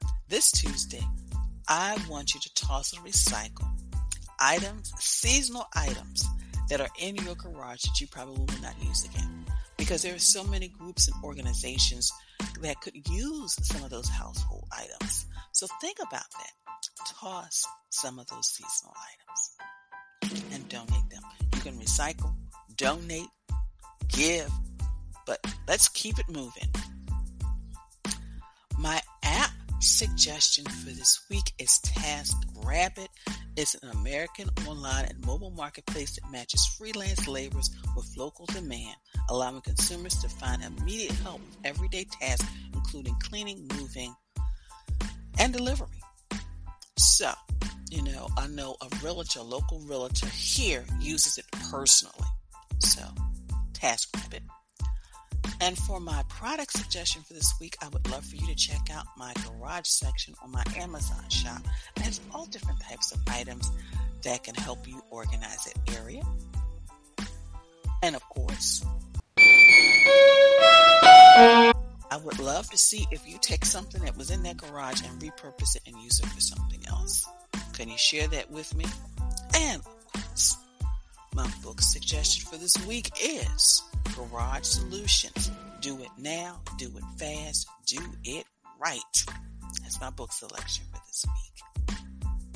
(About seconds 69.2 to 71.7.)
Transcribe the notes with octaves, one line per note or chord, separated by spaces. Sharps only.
D7
C#7
C#5
E5
F#5
A#3